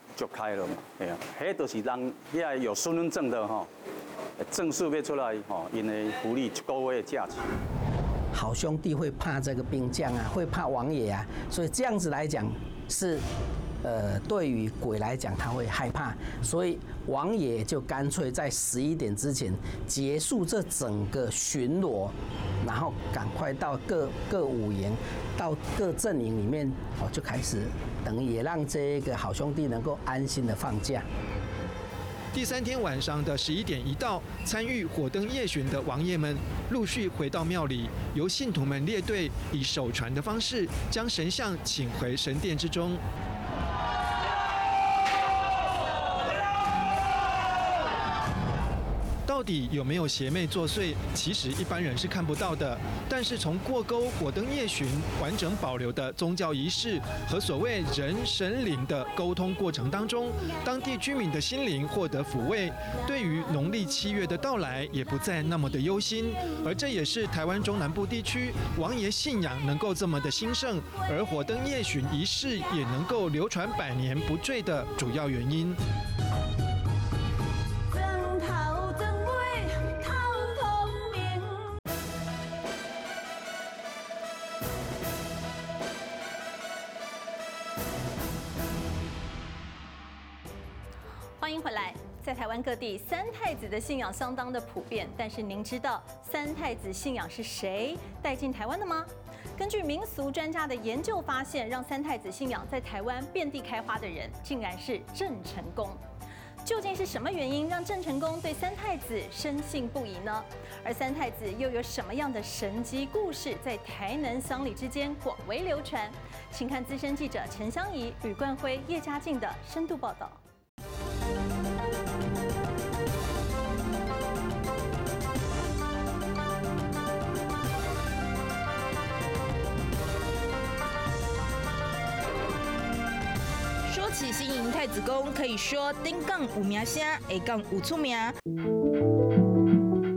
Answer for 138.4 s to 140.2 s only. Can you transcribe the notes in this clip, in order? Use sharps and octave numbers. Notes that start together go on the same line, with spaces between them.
E3
A3
D4
A2
B4
F#3
E4
F#3
F#4